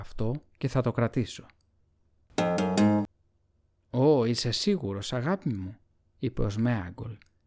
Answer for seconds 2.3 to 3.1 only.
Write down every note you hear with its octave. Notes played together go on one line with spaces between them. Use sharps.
F2
F#2
G#2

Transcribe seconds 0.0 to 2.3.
αυτό και θα το κρατήσω».